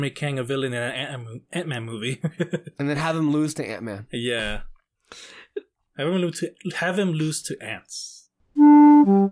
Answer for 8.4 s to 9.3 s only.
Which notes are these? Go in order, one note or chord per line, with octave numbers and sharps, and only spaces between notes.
D4
G3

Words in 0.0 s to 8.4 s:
make Kang a villain in an Ant Man movie? And then have him lose to Ant Man. yeah, have him lose to have him lose to ants